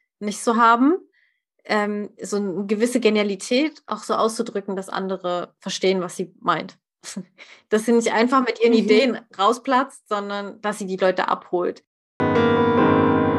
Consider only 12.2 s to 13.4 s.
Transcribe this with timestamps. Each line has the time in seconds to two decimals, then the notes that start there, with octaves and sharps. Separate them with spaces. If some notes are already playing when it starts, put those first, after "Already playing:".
Already playing: G#1 F#2 D#3 G#3 B3
12.35 A#3
12.57 B3
12.77 G#1 F#2 D#3 G#3 C4